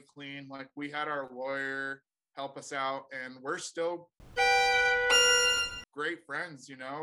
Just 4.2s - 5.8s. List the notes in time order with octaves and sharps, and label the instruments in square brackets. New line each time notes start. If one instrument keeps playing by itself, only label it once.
[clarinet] B4 [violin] G5
[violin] F6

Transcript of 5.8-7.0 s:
great friends. You know,